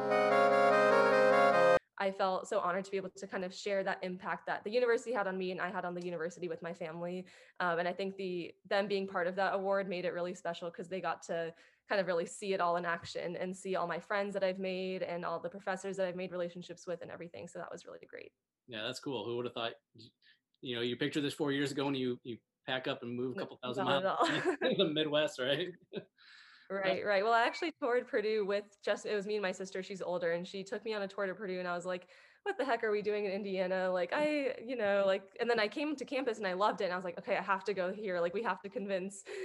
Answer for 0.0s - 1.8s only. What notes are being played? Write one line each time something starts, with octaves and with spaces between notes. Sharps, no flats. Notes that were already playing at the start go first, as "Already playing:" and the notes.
Already playing: C#3 G#3 C4
D#5 F#5
C#5 F5
C#5 F5
C5 D#5
A#4 C#5
C#5
C5 D#5
C#5 F5
C#3 F3 C5 D#5